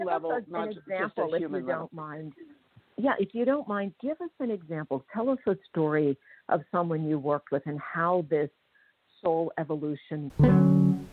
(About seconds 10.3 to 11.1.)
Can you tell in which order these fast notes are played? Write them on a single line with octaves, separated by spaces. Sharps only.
D3 B3 F#3 C#4